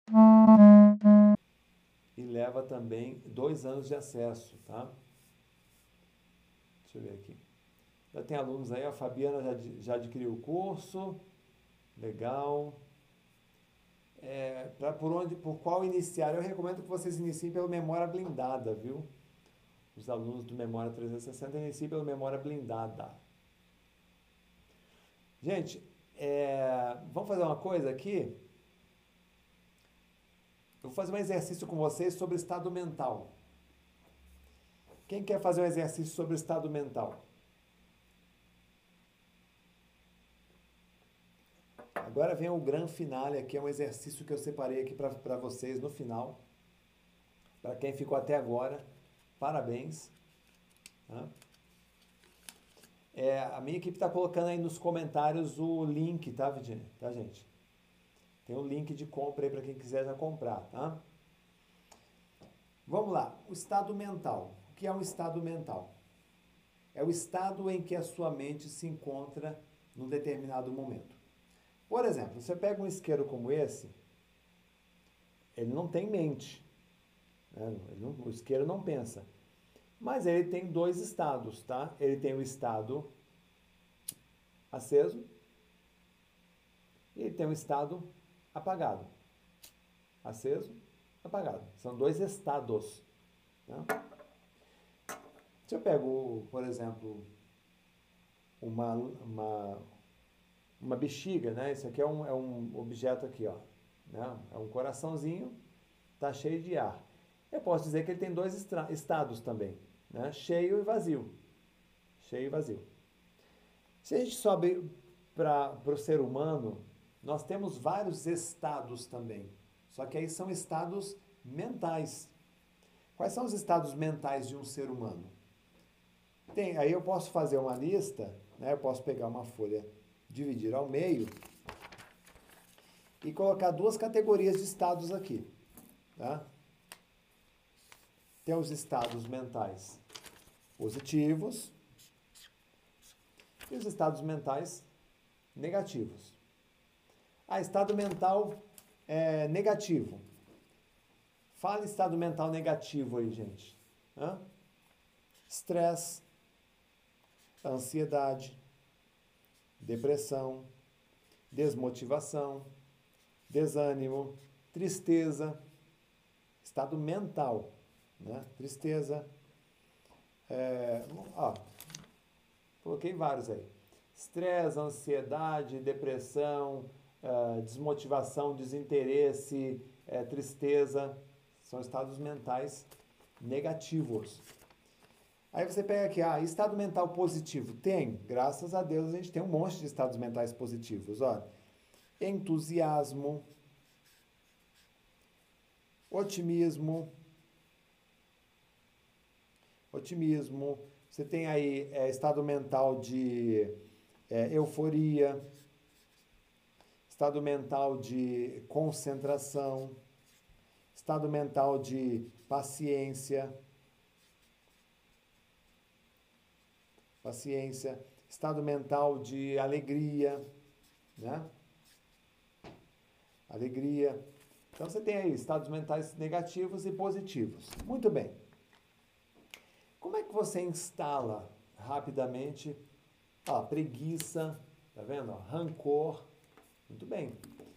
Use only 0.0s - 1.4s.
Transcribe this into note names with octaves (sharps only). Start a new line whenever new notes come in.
A3
A3
G#3
G#3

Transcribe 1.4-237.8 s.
e leva também dois anos de acesso, tá? Deixa eu ver aqui. Já tem alunos aí, a Fabiana já, já adquiriu o curso, legal. É, pra, por, onde, por qual iniciar? Eu recomendo que vocês iniciem pelo Memória Blindada, viu? Os alunos do Memória 360 iniciem pelo Memória Blindada. Gente, é, vamos fazer uma coisa aqui? Eu vou fazer um exercício com vocês sobre estado mental. Quem quer fazer um exercício sobre estado mental? Agora vem o grande finale aqui, é um exercício que eu separei aqui para vocês no final. Para quem ficou até agora, parabéns. É, a minha equipe está colocando aí nos comentários o link, tá, Virginia? Tá, gente? Tem um link de compra aí para quem quiser já comprar, tá? Vamos lá. O estado mental. O que é um estado mental? É o estado em que a sua mente se encontra num determinado momento. Por exemplo, você pega um isqueiro como esse, ele não tem mente. Né? Não, o isqueiro não pensa. Mas ele tem dois estados, tá? Ele tem o estado aceso e ele tem o estado apagado. Aceso, apagado. São dois estados. Né? Se eu pego, por exemplo, uma, uma, uma bexiga, né? Isso aqui é um, é um objeto aqui, ó. Né? É um coraçãozinho, tá cheio de ar. Eu posso dizer que ele tem dois estados também né? cheio e vazio. Cheio e vazio. Se a gente sobe para o ser humano, nós temos vários estados também. Só que aí são estados mentais. Quais são os estados mentais de um ser humano? Tem, aí eu posso fazer uma lista, né? eu posso pegar uma folha, dividir ao meio e colocar duas categorias de estados aqui. Tá? Tem os estados mentais positivos e os estados mentais negativos. Ah, estado mental é, negativo. Fala estado mental negativo aí, gente. Estresse, ansiedade, depressão, desmotivação, desânimo, tristeza, estado mental, né? Tristeza, é, ó, coloquei vários aí. Estresse, ansiedade, depressão, é, desmotivação, desinteresse, é, tristeza, são estados mentais negativos. Aí você pega aqui, ah, estado mental positivo. Tem, graças a Deus a gente tem um monte de estados mentais positivos. Ó, entusiasmo, otimismo, otimismo, você tem aí é, estado mental de é, euforia, estado mental de concentração, estado mental de paciência, paciência, estado mental de alegria, né? Alegria. Então você tem aí estados mentais negativos e positivos. Muito bem. Como é que você instala rapidamente a preguiça, tá vendo? Rancor, muito bem.